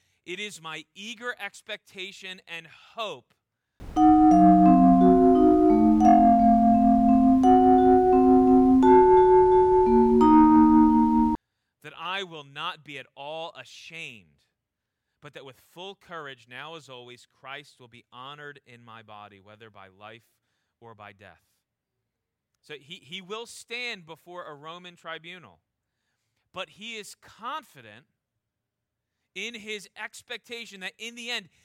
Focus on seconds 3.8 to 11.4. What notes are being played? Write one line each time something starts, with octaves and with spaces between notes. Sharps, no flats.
D#4 F#5
F#3 F5
C4
F#4
D#4
A3
F#5
C4 F5
A3
C4
C4
F#4 F#5
F#4
C4
C4
F#4 A5
F#4
F#4
A#3
D#4 A#5
A#3
D#4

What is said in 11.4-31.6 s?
that I will not be at all ashamed, but that with full courage, now as always, Christ will be honored in my body, whether by life or by death. So he, he will stand before a Roman tribunal, but he is confident in his expectation that in the end,